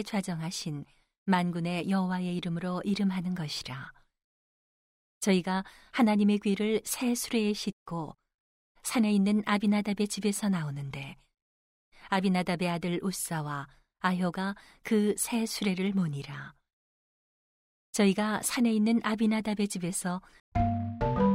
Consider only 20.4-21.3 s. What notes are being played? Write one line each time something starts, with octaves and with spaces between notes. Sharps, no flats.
G2 G#3 A#3 F5
C3 B3 A#4 D5 A5
D2 D#3 G3 B4 B5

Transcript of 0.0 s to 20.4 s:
좌정하신 만군의 여호와의 이름으로 이름하는 것이라. 저희가 하나님의 괴를 새 수레에 싣고 산에 있는 아비나답의 집에서 나오는데 아비나답의 아들 우사와 아효가 그새 수레를 모니라. 저희가 산에 있는 아비나답의 집에서